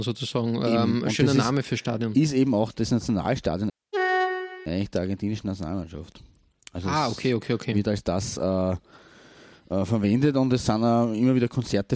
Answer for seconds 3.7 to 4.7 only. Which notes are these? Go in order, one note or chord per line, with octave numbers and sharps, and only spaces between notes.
G#4
F#4